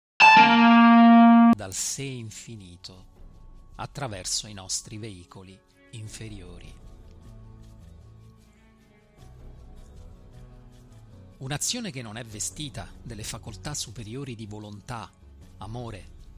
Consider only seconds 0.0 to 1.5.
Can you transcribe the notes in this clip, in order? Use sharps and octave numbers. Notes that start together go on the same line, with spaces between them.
A5
A#3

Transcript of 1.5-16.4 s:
dal sé infinito attraverso i nostri veicoli inferiori. Un'azione che non è vestita delle facoltà superiori di volontà amore,